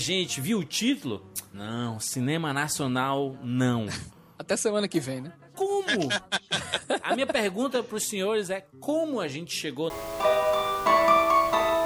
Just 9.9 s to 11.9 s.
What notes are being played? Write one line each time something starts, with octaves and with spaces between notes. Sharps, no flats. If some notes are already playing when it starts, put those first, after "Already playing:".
Already playing: E4 G#4 C#5
G4 B4 D#5 D6
D6
E4 A4 D5 C#6
D6
C#6
E4 A4 D#6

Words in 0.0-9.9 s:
gente viu o título. Não, cinema nacional, não. Até semana que vem, né? Como? A minha pergunta para os senhores é como a gente chegou